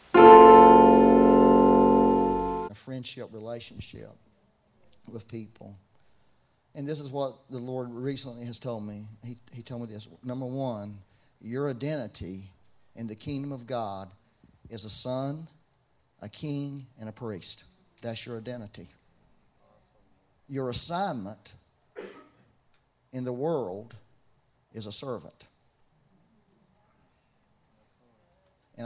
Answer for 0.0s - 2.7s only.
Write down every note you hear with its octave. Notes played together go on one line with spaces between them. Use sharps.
F#1 F4 A4